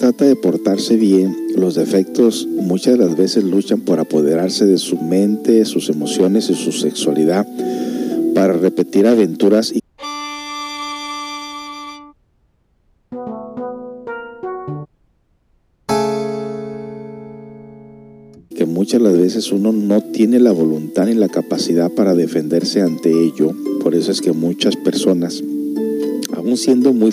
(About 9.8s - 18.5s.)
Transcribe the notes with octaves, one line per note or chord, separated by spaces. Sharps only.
D4 D6
B3
A3
B3
A#4
F#4
D3
C#3 A3 A4 G#5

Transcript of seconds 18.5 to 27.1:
que muchas las veces uno no tiene la voluntad ni la capacidad para defenderse ante ello. Por eso es que muchas personas, aún siendo muy